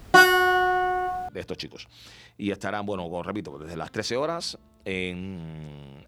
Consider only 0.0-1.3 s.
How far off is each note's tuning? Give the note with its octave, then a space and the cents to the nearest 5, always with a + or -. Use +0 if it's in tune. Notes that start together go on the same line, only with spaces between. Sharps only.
F#4 -20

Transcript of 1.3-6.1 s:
de estos chicos. Y estarán, bueno, como repito, desde las 13 horas en